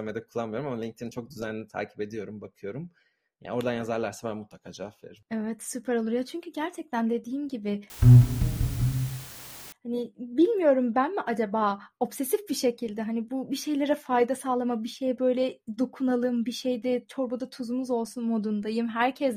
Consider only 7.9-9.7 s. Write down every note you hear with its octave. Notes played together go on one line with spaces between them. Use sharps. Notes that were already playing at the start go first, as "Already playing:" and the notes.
B2
C#3
D#3
C#3
C3